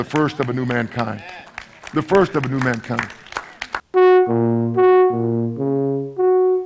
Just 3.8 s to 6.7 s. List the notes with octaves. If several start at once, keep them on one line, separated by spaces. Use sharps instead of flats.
F#4
A#2
F#4
A#2
C#3
F#4